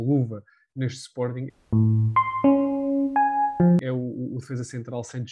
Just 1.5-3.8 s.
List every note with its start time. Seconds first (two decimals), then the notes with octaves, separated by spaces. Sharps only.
1.73 A2
2.16 C6
2.44 C#4
3.16 G#5
3.60 F3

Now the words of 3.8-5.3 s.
é o, o defesa central Santos